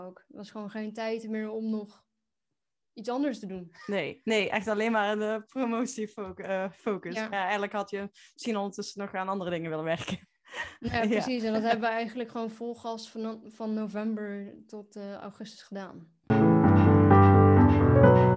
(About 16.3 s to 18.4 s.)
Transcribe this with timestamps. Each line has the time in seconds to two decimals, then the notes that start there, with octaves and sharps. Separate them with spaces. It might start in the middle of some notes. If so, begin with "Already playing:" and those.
Already playing: A2 C#3 A4
16.41 E3
16.64 G2
16.87 D3
17.10 G2 G4
17.34 D3
17.57 E2 A4
17.80 B2
17.95 C#5
18.03 F#3 B4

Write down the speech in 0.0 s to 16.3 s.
ook. Er was gewoon geen tijd meer om nog iets anders te doen. Nee, nee, echt alleen maar de promotiefocus. Uh, focus. Ja. Ja. eigenlijk had je misschien ondertussen nog aan andere dingen willen werken. Ja, Ja. precies. En dat hebben we eigenlijk gewoon vol gas van, van november tot eh, augustus gedaan.